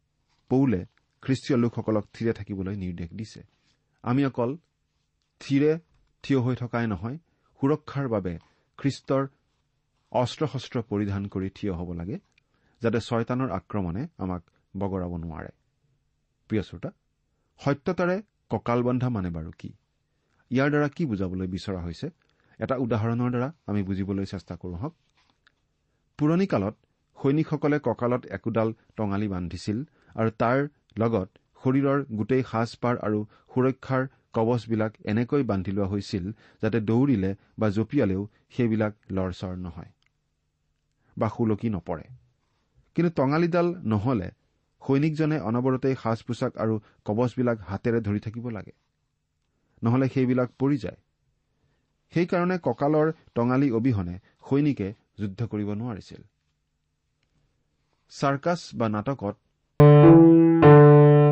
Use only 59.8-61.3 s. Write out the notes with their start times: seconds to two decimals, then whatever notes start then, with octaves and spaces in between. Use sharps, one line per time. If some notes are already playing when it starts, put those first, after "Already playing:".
Already playing: D3
60.03 E3
60.62 D3